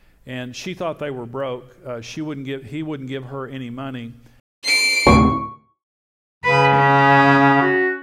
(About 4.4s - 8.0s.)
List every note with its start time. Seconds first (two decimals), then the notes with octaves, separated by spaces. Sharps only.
4.64 C7 D7
5.07 D2 A2 C3 C#6
6.44 C#3 B4
6.76 C#4
7.61 F#4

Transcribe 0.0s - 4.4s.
And she thought they were broke. Uh, she wouldn't give, he wouldn't give her any money.